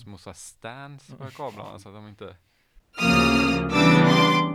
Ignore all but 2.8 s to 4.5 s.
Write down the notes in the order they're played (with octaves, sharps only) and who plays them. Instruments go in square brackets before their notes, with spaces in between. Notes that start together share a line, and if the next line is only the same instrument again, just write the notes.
[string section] D2 C#3 F3 A#3 D#6 F6
C#3 E3 G3 B3 D4 D6 E6
C6 D6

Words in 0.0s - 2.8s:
små så här stands för kablarna så att de inte